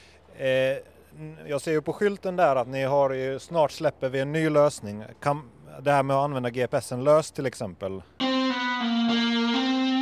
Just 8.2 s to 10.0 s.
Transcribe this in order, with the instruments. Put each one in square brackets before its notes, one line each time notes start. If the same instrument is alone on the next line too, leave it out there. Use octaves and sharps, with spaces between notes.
[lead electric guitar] C4
B3
A#3
A#3
C4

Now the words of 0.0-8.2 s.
Eh, jag ser ju på skylten där att ni har ju, snart släpper vi en ny lösning. Kan, det här med att använda GPSen lös till exempel.